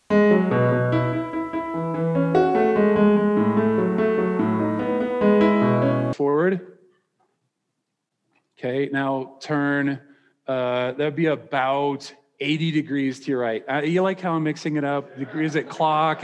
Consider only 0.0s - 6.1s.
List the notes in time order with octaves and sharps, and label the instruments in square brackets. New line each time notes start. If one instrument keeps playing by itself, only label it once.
[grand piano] G#3
F#3
B2
B2
E4
E4
E4
E4
E3
E3
C#4
F#4
A3
G#3
G#3
G#3
A2
A3
F#3
A3
F#3
A2
D#4
B3
B3
G#3
E4
B2
C#4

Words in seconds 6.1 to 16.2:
forward. Okay, now turn. Uh, that'd be about 80 degrees to your right. Uh, you like how I'm mixing it up? Is it clock?